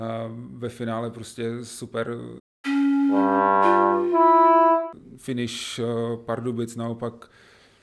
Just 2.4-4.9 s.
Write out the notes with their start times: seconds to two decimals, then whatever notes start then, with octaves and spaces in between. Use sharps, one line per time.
2.65 C#4
3.11 G2
3.63 F4
4.13 E4